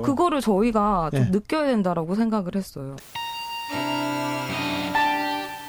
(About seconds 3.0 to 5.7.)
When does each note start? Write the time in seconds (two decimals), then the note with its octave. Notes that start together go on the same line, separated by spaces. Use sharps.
3.16 A#5
3.68 C3 D4 E4 F6
4.49 F#2 D4 D#5
4.95 G4 A5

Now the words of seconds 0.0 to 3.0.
그거를 저희가 네. 좀 느껴야 된다라고 생각을 했어요.